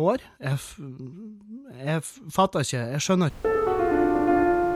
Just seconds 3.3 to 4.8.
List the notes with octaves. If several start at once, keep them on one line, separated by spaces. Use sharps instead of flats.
A4
G#4
F#4
F4
D4
D4
F4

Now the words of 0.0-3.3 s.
hår Jeg, jeg fatter ikke Jeg skjønner